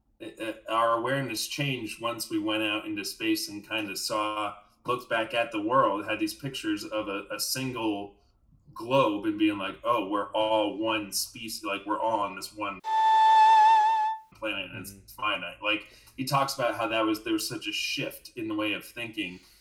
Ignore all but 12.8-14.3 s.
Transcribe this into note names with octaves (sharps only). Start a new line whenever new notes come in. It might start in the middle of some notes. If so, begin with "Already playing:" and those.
A5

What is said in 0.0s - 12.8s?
it, our awareness changed once we went out into space and kind of saw looked back at the world had these pictures of a, a single globe and being like oh we're all one species like we're all on this one